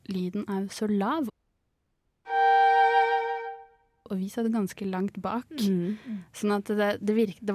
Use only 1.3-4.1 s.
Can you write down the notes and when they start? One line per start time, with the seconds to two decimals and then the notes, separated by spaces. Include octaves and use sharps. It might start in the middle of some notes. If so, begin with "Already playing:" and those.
2.28 A#4 G5